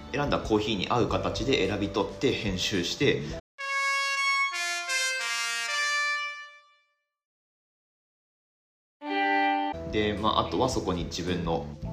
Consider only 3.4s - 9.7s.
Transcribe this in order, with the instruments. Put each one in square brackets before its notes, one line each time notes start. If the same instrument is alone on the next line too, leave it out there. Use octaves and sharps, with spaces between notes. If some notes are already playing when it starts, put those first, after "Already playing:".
[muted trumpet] C#5
C#6
F4
C5
A#3
D5
[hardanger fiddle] D4 G4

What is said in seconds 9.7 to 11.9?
で、まあ、あとはそこに自分の